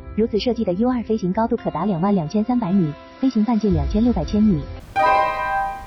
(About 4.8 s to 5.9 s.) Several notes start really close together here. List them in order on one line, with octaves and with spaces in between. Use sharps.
G5 D#5 B5 C5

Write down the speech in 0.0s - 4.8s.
如此设计的 U 二飞行高度可达两万两千三百米，飞行半径两千六百千米。